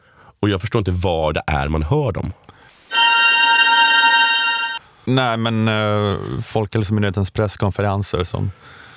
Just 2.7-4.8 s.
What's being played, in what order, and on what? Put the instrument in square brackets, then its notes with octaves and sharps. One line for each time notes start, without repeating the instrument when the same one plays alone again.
[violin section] A#5 F6 G6 A#6